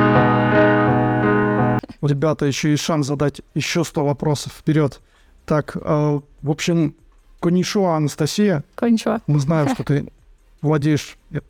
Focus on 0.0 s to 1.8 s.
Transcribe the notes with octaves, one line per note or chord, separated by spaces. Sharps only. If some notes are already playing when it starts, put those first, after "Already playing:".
Already playing: B2 G#3 D#4
B2
G#3 D#4
B2
G#3 D#4
B2